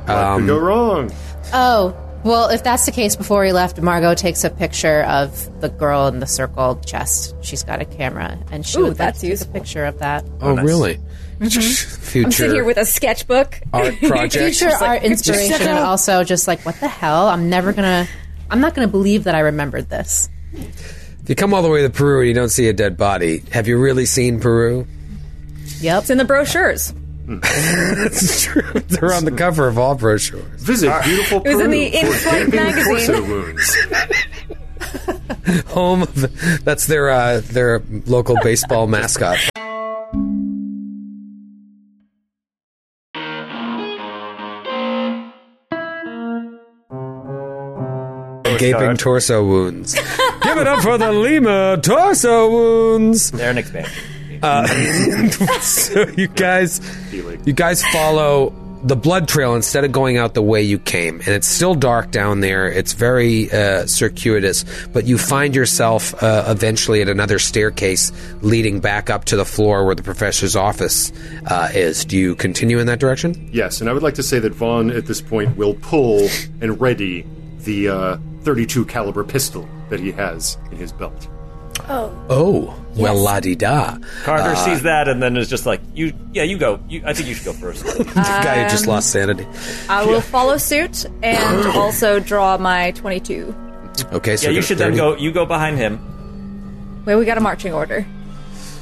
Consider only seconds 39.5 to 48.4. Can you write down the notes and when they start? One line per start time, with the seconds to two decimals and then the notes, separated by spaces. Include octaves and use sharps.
39.56 A3
40.13 G#3 C#4
43.16 D#2 D#3
43.49 D2 A#2
43.79 G#4
43.98 G#2
44.38 G#2
44.66 A#3 C5
45.72 E4
46.06 A#3
46.91 C3
47.25 C#3
47.75 C3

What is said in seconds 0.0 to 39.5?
Could Um, go wrong. Oh, well, if that's the case, before we left, Margot takes a picture of the girl in the circled chest. She's got a camera, and she Ooh, would like that's to take useful. a picture of that. oh, nice. really? Future Mm-hmm. I'm sitting here with a sketchbook. art project. Future art inspiration, and also just like, what the hell? I'm never gonna. I'm not gonna believe that I remembered this. if you come all the way to Peru and you don't see a dead body, have you really seen Peru? Yep. It's in the brochures. It's true. They're on the cover of all brochures. Visit beautiful Peru. It was in the for in-flight gaping magazine. Torso wounds. Home of that's their uh, their local baseball mascot.